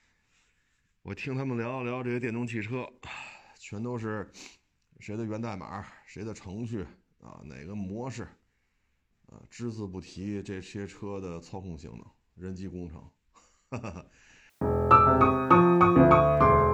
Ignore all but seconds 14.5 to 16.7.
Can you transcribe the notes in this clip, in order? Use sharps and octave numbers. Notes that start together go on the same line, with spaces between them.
E1
D6 E6
C3
C#6 D#6
F3 C#6 D#6
C#6 D#6
D2
C#6 D#6
E1 C6 D6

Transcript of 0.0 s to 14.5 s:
我听他们聊聊这些电动汽车，全都是谁的源代码、谁的程序啊、哪个模式啊，只字不提这些车的操控性能、人机工程，哈哈